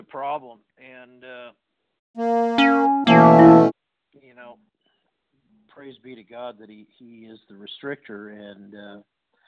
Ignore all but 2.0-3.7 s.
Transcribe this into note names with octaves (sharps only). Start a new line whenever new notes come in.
A#3
C#4
B2 E3 A3 A#3 C#4 E5 A5
E4